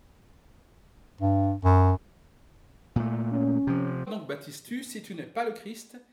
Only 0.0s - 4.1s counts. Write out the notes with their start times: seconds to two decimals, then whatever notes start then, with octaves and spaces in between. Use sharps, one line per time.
1.21 G2
1.64 F#2
2.96 A#2 A3
3.31 C#4
3.67 C3 F3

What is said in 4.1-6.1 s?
donc baptises-tu si tu n'es pas le Christ,